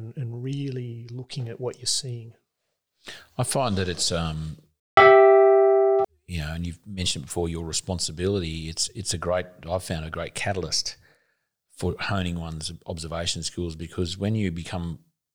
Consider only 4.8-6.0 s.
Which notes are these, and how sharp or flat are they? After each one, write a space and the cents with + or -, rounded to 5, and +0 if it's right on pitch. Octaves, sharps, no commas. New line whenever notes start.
G4 +0 E5 +0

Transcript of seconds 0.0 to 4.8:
and, and really looking at what you're seeing. I find that it's um,